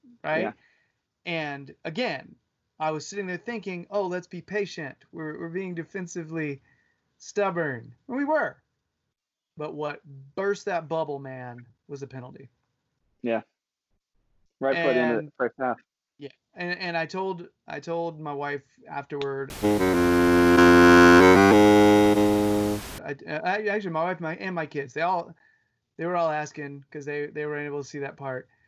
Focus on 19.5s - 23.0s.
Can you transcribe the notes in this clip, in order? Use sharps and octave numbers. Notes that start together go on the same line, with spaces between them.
G#2
F#2
F2
F2
F#2
G2
G#2
G#2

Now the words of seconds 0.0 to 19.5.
Right? Yeah. And again, I was sitting there thinking, oh, let's be patient. We're, we're being defensively stubborn. And we were. But what burst that bubble, man, was a penalty. Right end of the first half. Yeah, and and I told I told my wife afterward.